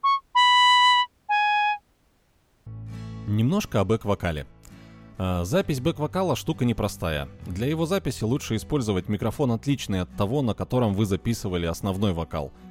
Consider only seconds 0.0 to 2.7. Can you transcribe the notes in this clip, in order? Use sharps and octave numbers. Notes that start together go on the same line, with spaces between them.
C#6
B5
G#5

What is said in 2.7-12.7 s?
Немножко о бэк-вокале. А, запись бэк-вокала штука непростая. Для его записи лучше использовать микрофон отличный от того, на котором вы записывали основной вокал.